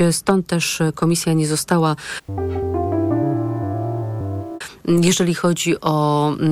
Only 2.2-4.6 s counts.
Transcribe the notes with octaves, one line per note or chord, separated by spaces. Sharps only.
G2
F2 G4
G4
F2
F4
G2
E4
A#2 D4
C#3
A#2
G2
A2
A#2
A2
G2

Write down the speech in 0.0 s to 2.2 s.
Stąd też komisja nie została,